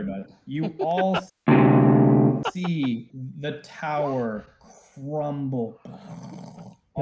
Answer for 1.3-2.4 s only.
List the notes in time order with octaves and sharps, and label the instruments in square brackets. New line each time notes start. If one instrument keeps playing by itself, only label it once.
[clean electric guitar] D2 C3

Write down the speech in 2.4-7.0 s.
see the tower crumble The